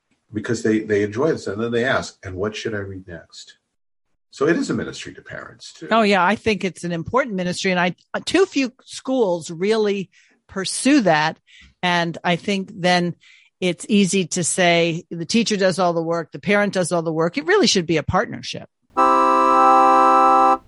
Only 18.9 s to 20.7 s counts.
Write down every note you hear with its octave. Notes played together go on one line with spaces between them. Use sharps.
C4 E4 G4 E6